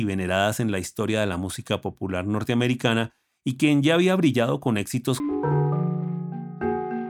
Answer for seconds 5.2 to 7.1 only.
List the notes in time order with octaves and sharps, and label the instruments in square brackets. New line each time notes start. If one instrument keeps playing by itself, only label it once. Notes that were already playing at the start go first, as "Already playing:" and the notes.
Already playing: [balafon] D4
[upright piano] F#4 G#4
[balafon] D3 [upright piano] A4
[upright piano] F#4 G#4
[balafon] F3
F3
A#3
[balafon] A#3 [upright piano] F#4 G#4
[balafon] A#3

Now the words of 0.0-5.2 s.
veneradas en la historia de la música popular norteamericana y quien ya había brillado con éxitos